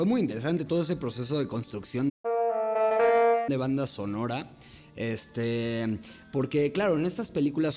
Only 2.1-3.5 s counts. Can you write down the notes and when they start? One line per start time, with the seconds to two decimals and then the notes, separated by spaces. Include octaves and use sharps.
2.25 A#3
2.50 A3
2.75 A3
2.91 A3
2.99 A#3